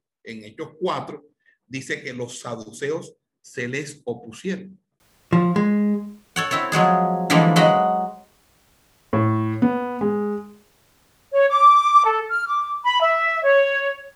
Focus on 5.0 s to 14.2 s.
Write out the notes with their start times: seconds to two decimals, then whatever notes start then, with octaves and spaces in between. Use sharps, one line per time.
5.33 F3
5.56 G#3
6.36 A4 C#5 F#5
6.51 C4 E4 A4 C#5
6.72 F3 F#3 G#3 G#4
7.30 D3 E3 F3 G3 G#3 A#3
7.56 F#3 G#3 F#4 D#5 B5
9.13 A2
9.62 B3
10.01 G#3
11.33 C#5
11.49 D6
12.04 A4
12.29 F6
12.47 D6
12.84 B5
13.01 E5
13.43 C#5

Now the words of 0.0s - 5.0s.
en Hechos 4, dice que los saduceos se les opusieron.